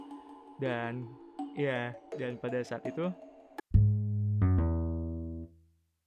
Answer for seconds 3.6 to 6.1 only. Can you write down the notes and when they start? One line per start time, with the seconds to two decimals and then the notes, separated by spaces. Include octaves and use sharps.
3.74 G#2
4.41 F#2
4.58 E2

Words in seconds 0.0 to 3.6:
Dan ya dan pada saat itu